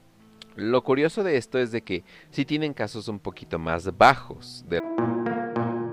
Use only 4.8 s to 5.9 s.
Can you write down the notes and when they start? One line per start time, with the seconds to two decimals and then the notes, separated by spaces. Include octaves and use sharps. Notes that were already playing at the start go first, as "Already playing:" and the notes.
Already playing: E4
4.98 A#2
5.26 A#3
5.56 A#2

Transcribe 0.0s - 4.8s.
lo curioso de esto es de que sí tienen casos un poquito más bajos de